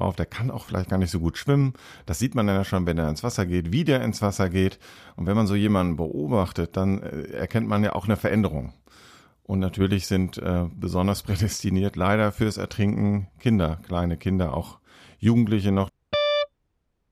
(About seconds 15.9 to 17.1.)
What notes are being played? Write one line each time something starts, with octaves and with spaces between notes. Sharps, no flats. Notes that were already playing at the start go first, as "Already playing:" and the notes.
D5